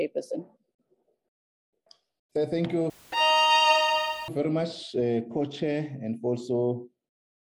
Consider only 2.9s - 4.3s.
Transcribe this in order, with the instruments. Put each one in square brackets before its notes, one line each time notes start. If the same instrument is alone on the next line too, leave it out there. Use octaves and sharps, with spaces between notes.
[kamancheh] D#5 A#5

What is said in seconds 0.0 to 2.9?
Chairperson. Thank you